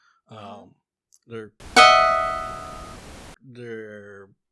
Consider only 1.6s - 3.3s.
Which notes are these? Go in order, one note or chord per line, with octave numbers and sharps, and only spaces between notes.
D#5 E5 F#5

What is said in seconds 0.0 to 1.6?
Um, Mhm. they're